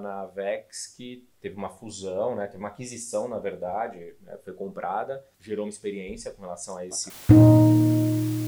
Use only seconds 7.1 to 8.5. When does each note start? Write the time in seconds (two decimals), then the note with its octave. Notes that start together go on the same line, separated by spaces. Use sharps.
7.29 A#2 D#4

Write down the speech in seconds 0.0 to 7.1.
na Vex que teve uma fusão, né? Teve uma aquisição, na verdade, né, foi comprada, gerou uma experiência com relação a esse,